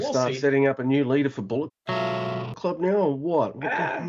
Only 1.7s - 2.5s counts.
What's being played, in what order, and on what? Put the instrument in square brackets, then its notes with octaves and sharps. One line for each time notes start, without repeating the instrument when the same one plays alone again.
[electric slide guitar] B2 G#3 A4 [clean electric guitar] F#3 [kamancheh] F4 E5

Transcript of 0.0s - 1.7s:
we'll start see. setting up a new leader for Bullet